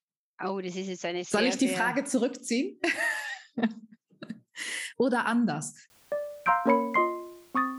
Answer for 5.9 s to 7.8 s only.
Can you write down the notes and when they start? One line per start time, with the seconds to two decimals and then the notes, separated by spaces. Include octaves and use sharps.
6.12 D5
6.46 F5 A#5 C6 E6 G6 D7
6.66 A#3 C#4 A#4 C#5 B5 C#7
6.94 F4 D#5 C6 C7
7.55 C4 C#6 D#6 A6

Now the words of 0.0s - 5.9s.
Oh, das ist jetzt eine sehr, Soll ich die Frage zurückziehen? Oder anders.